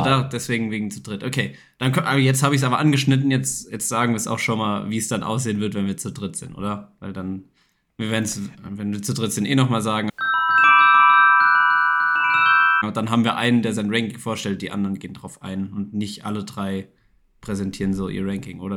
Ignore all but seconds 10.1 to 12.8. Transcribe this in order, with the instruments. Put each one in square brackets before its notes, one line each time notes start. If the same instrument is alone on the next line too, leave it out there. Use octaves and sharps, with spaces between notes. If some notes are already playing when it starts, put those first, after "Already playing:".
[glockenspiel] E6 G6
B5
E6 G6
E7
B5 D6 D7
E6 G6
B5 D6 D7
E6 G6
B5
F#6
B5
F#6
B5
F#6
B5 E7
D7
E6 F#6 E7
C#6 G6 G7
G6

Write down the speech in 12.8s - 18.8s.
Aber dann haben wir einen, der sein Ranking vorstellt, die anderen gehen drauf ein und nicht alle drei präsentieren so ihr Ranking, oder?